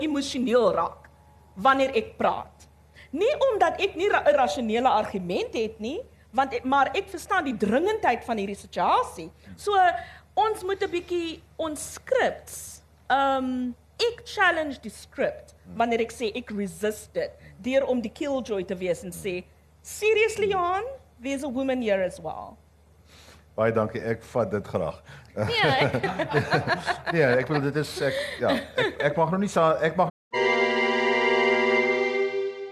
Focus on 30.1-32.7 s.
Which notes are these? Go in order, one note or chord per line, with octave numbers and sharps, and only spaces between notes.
B2 A#3 G4 A#5 B5 C7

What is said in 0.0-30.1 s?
emosioneel raak wanneer ek praat. Nie omdat ek nie 'n rasionele argument het nie, want ek, maar ek verstaan die dringendheid van hierdie situasie. So ons moet 'n bietjie ons skrips um ek challenge die skrip wanneer ek sê ek resist it deur om die killjoy te wees en sê seriously Johan, there's a woman here as well. Baie dankie, ek vat dit graag. Ja. nee, ek wil dit is ek ja, ek ek mag nog nie sa, ek mag